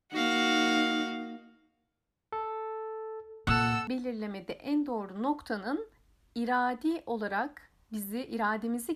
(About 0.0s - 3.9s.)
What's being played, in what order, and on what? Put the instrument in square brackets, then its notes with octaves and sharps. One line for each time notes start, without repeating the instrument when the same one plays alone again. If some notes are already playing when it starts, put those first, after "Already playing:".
[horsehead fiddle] A#3 D#4 [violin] F#4 F5
[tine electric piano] A4
[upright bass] A#2 [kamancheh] A4 E6 [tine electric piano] F#5 F#6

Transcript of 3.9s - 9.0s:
belirlemede en doğru noktanın iradi olarak bizi irademizi